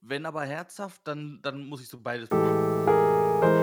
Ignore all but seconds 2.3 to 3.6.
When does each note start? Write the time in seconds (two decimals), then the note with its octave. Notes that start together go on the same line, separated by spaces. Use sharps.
2.31 A2 E3 G#3 G4 A4
2.87 G#4 A#4
3.42 E3 G#3 A#4 C5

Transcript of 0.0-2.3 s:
wenn aber herzhaft, dann, dann muss ich so beides